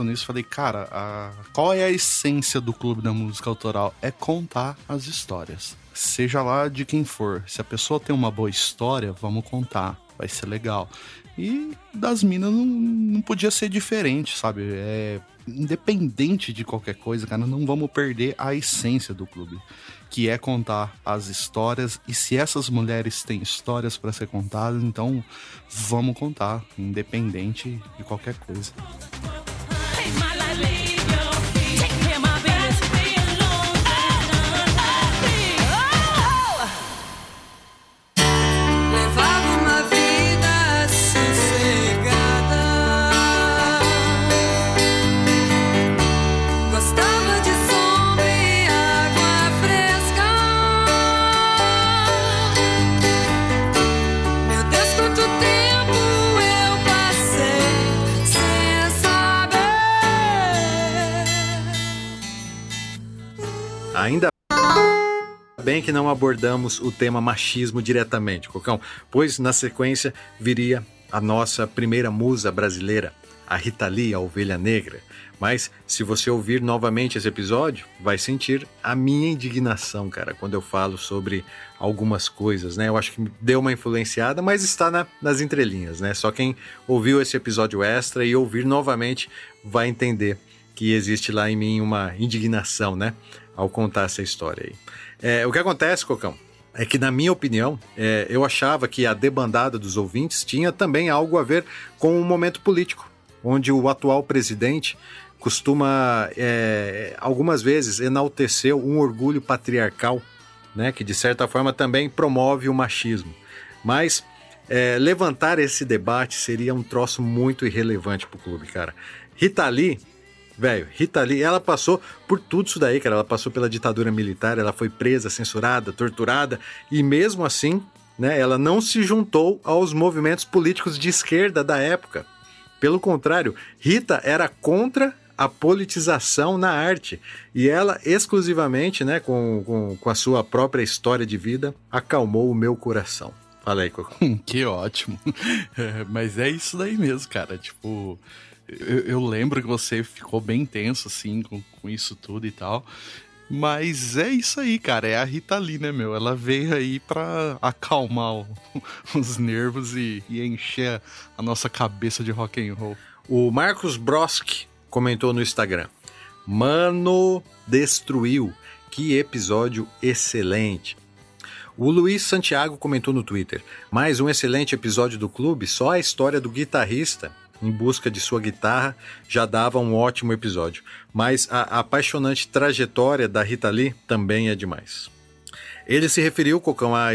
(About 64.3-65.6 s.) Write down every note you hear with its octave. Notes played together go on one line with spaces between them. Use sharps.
D4
C5
D4
E4
G#4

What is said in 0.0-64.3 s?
nisso. Falei, cara, a- qual é a essência do Clube da Música Autoral? É contar as histórias. Seja lá de quem for. Se a pessoa tem uma boa história, vamos contar. Vai ser legal. E das minas não, não podia ser diferente, sabe? É, independente de qualquer coisa, cara, não vamos perder a essência do clube, que é contar as histórias. E se essas mulheres têm histórias para ser contadas, então vamos contar, independente de qualquer coisa. Take Ainda